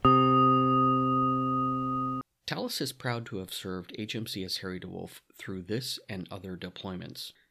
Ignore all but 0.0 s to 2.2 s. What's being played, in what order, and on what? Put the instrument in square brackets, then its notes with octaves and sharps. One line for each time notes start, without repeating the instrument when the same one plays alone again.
[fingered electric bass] C3 [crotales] D#6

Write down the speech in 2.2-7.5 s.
Thales is proud to have served HMCS Harry DeWolf through this and other deployments.